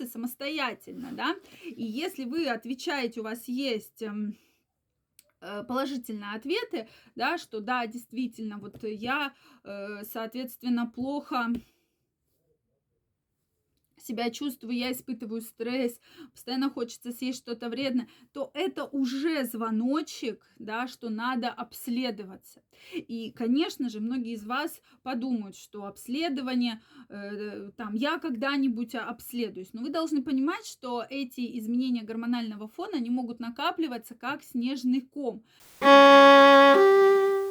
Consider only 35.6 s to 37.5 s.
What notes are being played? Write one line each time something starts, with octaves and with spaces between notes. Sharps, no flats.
C#4
G4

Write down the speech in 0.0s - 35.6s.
самостоятельно, да, и если вы отвечаете получаете, у вас есть эм, э, положительные ответы, да, что да, действительно, вот я, э, соответственно, плохо себя чувствую, я испытываю стресс, постоянно хочется съесть что-то вредное, то это уже звоночек, да, что надо обследоваться. И, конечно же, многие из вас подумают, что обследование, э, там, я когда-нибудь обследуюсь. Но вы должны понимать, что эти изменения гормонального фона, они могут накапливаться как снежный ком.